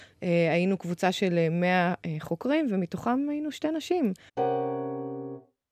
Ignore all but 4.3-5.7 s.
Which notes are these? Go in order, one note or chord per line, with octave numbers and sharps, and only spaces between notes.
C3 C#4 G4 A#4 F#5 A5